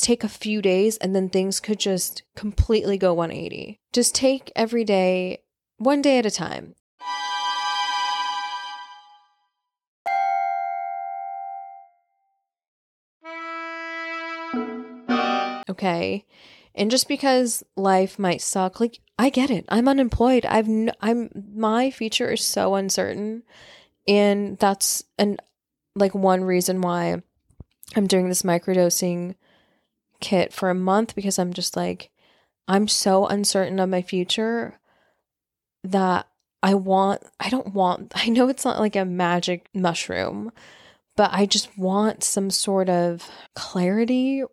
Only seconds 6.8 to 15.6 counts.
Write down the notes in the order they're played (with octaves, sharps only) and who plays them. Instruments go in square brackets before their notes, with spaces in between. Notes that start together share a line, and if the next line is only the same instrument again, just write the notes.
[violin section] G#5 B5 D6 G6
[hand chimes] F5 G5 C7
[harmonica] E4
[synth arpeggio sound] B3 A4
[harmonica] G3 F#4 D#5 [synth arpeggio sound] B3 A#4 D#6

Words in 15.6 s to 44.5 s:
okay? And just because life might suck, like I get it. I'm unemployed. I've n- I'm my future is so uncertain, and that's an like one reason why I'm doing this microdosing kit for a month because I'm just like I'm so uncertain of my future that I want I don't want I know it's not like a magic mushroom, but I just want some sort of clarity